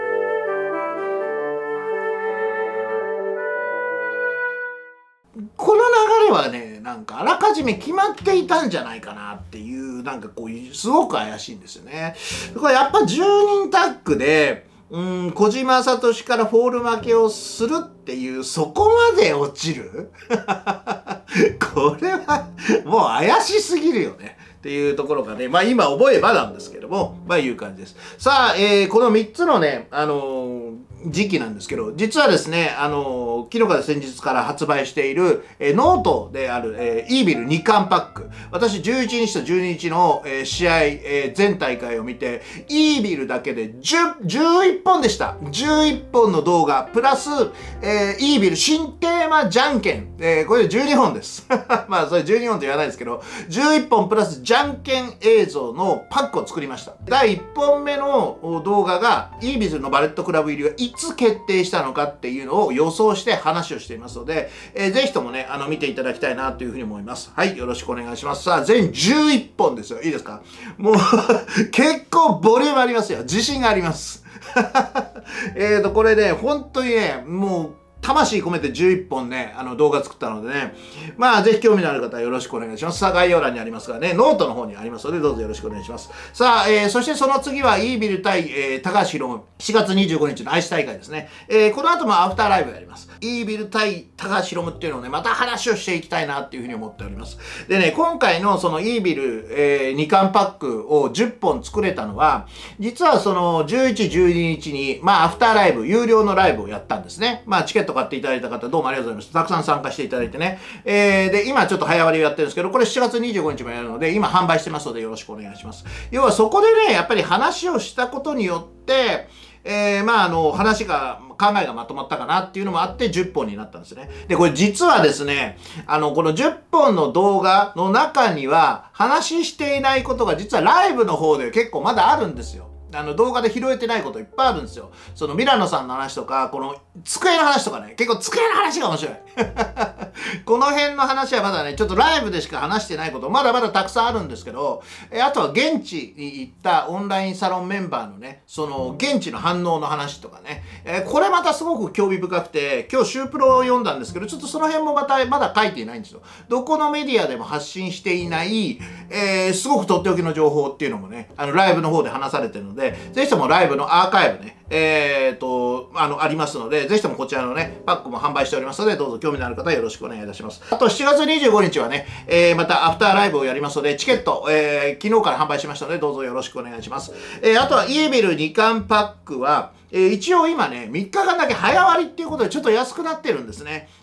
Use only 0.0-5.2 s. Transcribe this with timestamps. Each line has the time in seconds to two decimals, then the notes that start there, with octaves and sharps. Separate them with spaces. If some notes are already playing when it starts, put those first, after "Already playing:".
Already playing: G2 A4
0.11 G3
0.29 G3
0.47 D3 G4
0.65 G3
0.71 E4
0.82 D2
0.96 G4
1.02 G3
1.19 D2 A4
1.37 D3
1.56 D3
1.73 G3
1.92 G3
2.09 G3
2.27 A2
2.45 G3
2.65 A2
2.82 G3
3.00 G3
3.18 G3
3.36 G3 B4
3.54 A2
3.72 E3
3.91 A2
4.09 E3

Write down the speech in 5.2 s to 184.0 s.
この流れはね、なんかあらかじめ決まっていたんじゃないかなっていう、なんかこう、すごく怪しいんですよね。これやっぱ10人タッグで、うん、小島聡からフォール負けをするっていう、そこまで落ちる？これは、もう怪しすぎるよね。っていうところがね、まあ今思えばなんですけども、まあいう感じです。さあ、えー、この3つのね、あのー 時期なんですけど、実はですね、あの、昨日から先日から発売している、えー、ノートである、えー、 EVIL2冠パック。私11日と12日の、えー、試合、えー、全大会を見て、イービルだけで10、11本でした。11本の動画、プラス、えー、イービル新テーマじゃんけん。えー、これで12本です。まあ、それ12本と言わないですけど、11本プラスじゃんけん映像のパックを作りました。第1本目の動画が、イービルのバレットクラブ入りはいつ決定したのかっていうのを予想して話をしていますので、えー、ぜひともね、あの、見ていただきたいなというふうに思います。はい、よろしくお願いします。さあ、全11本ですよ。いいですか？もう結構ボリュームありますよ。自信があります。えっと、これね、本当にね、もう、魂込めて11本ね、あの動画作ったのでね、まあぜひ興味のある方はよろしくお願いします。さあ概要欄にありますがね、ノートの方にありますのでどうぞよろしくお願いします。さあ、えー、そしてその次は EVIL対、えー、高橋ヒロム4月25日のアイス大会ですね。えー、この後もアフターライブやります。EVIL対高橋ヒロムっていうのをね、また話をしていきたいなっていうふうに思っております。でね、今回のそのイービル、えー、2巻パックを10本作れたのは、実はその11、12日に、まあアフターライブ、有料のライブをやったんですね。まあチケットト買っていただいた方、どうもありがとうございます。たくさん参加していただいてね。えー、で、今ちょっと早割りをやってるんですけど、これ7月25日もやるので、今販売してますのでよろしくお願いします。要はそこでね、やっぱり話をしたことによって、えー、まあ、あの、話が、考えがまとまったかなっていうのもあって10本になったんですね。で、これ実はですね、あの、この10本の動画の中には話していないことが実はライブの方で結構まだあるんですよ。あの動画で拾えてないこといっぱいあるんですよ。そのミラノさんの話とか、この机の話とかね、結構机の話が面白い。この辺の話はまだね、ちょっとライブでしか話してないこと、まだまだたくさんあるんですけど、えあとは現地に行ったオンラインサロンメンバーのね、その現地の反応の話とかね、えこれまたすごく興味深くて、今日シュープロを読んだんですけど、ちょっとその辺もまた、まだ書いていないんですよ。どこのメディアでも発信していない、えー、すごくとっておきの情報っていうのもね、あの、ライブの方で話されてるので、ぜひともライブのアーカイブね、えー、と、あの、ありますので、ぜひともこちらのね、パックも販売しておりますので、どうぞ興味のある方よろしくお願いいたします。あと、7月25日はね、えー、またアフターライブをやりますので、チケット、えー、昨日から販売しましたので、どうぞよろしくお願いします。えー、あとは、イエビル2巻パックは、え、一応今ね、3日間だけ早割っていうことでちょっと安くなってるんですね。